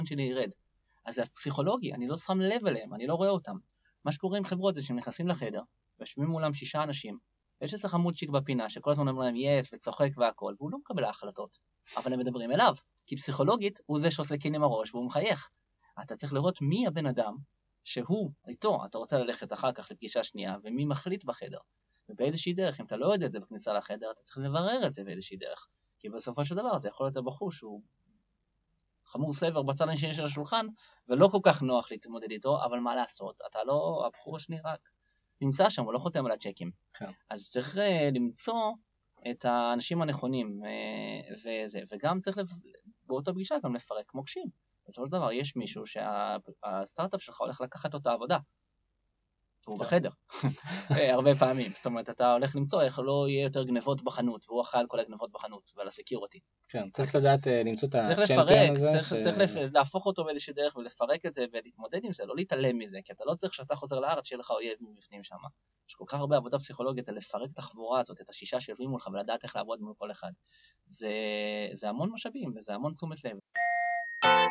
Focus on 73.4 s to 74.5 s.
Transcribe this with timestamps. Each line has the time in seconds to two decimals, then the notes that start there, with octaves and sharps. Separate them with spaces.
73.56 F5 A#6
74.24 F3 B3 A4 B4 C5 A5 C#7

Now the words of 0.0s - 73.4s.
שלי ירד. אז זה פסיכולוגי, אני לא שם לב אליהם, אני לא רואה אותם. מה שקורה עם חברות זה שהם נכנסים לחדר, ויושבים מולם שישה אנשים, ויש איזה חמודשיק בפינה שכל הזמן אומר להם יס וצוחק והכל, והוא לא מקבל ההחלטות, אבל הם מדברים אליו, כי פסיכולוגית הוא זה שעושה כן עם הראש והוא מחייך. אתה צריך לראות מי הבן אדם שהוא, איתו, אתה רוצה ללכת אחר כך לפגישה שנייה, ומי מחליט בחדר. ובאיזושהי דרך, אם אתה לא יודע את זה בכניסה לחדר, אתה צריך לברר את זה באיזושהי דרך. כי בסופו של דבר זה יכול להיות הבחור שהוא חמור סבר בצד השני של השולחן, ולא כל כך נוח להתמודד איתו, אבל מה לעשות, אתה לא, הבחור השני רק נמצא שם, הוא לא חותם על הצ'קים. כן. אז צריך uh, למצוא את האנשים הנכונים, uh, וזה, וגם צריך לפ... באותה פגישה גם לפרק מוקשים. בסופו של דבר יש מישהו שהסטארט-אפ שלך הולך לקחת אותו עבודה. והוא. בחדר, אה, הרבה פעמים. זאת אומרת, אתה הולך למצוא איך לא יהיה יותר גנבות בחנות, והוא אחראי על כל הגנבות בחנות ועל הסקיורטי. כן, צריך לדעת אה, למצוא את הצ'מפיון הזה. צריך, ש... צריך לפ... להפוך אותו באיזושהי דרך ולפרק את זה ולהתמודד עם זה, לא להתעלם מזה, כי אתה לא צריך שאתה חוזר לארץ שיהיה לך אויב מבפנים שם. יש כל כך הרבה עבודה פסיכולוגית על לפרק את החבורה הזאת, את השישה שיושבים מולך ולדעת איך לעבוד מול כל אחד. זה, זה המון משאבים וזה המון תשומת לב,